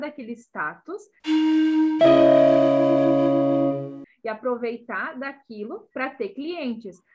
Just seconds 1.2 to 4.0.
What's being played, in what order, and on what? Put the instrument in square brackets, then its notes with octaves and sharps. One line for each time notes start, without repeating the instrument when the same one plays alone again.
[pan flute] D#4
[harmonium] C#3 [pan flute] E4 [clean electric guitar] D#5 E5